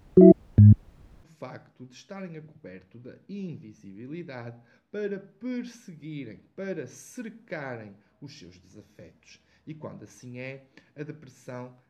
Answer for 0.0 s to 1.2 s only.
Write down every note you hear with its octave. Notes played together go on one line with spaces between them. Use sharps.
F#3 E4
G#2